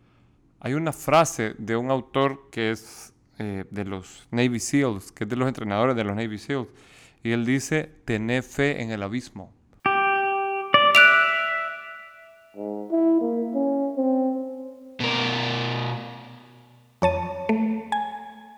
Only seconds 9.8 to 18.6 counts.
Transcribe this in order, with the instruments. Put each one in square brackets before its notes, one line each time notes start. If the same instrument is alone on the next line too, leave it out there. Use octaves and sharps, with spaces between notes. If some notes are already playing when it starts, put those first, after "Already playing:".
[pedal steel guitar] G4
D5
[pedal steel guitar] E5 [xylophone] F#6 D7 F7
[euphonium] G#2
E4
A#3
C#4
C4
[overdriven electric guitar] B2 A#4
[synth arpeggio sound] F2 C#5 A5 D#7
A3
G#5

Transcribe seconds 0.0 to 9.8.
hay una frase de un autor que es eh, de los Navy SEALs, que es de los entrenadores de los Navy SEALs, y él dice, tener fe en el abismo.